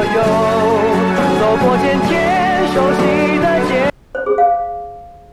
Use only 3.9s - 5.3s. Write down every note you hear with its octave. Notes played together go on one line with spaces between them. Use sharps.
C5
G#4
F5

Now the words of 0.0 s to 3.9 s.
右，走过渐渐熟悉的街